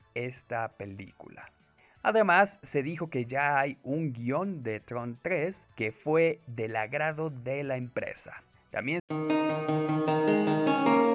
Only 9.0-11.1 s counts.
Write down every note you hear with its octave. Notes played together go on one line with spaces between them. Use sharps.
D#3
D#4
D#3
D#3
D#3
D#3
G#3
D#3
C#4
A#3